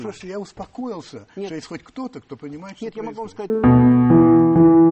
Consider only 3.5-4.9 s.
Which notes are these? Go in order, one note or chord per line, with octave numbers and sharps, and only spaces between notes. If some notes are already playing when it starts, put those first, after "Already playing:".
Already playing: A3
B2
E3
E3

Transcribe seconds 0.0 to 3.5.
Просто я успокоился, Нет. что есть хоть кто-то, кто понимает, что Нет, я могу вам происходит.